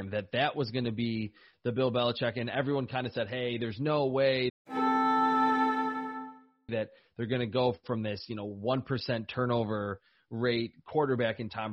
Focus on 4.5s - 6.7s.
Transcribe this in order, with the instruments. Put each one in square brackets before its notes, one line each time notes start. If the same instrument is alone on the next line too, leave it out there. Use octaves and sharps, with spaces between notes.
[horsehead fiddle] C4 A4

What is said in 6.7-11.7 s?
that they're going to go from this, you know, one percent turnover rate quarterback in Tom